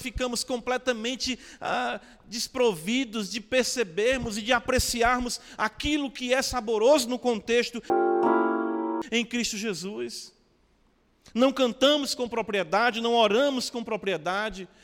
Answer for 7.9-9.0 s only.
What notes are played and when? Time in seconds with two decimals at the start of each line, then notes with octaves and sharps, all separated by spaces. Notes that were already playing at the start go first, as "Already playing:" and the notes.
Already playing: A3 C#4 F4 G4
8.23 A#3 C#4 E4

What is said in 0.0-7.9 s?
ficamos completamente ah, desprovidos de percebermos e de apreciarmos aquilo que é saboroso no contexto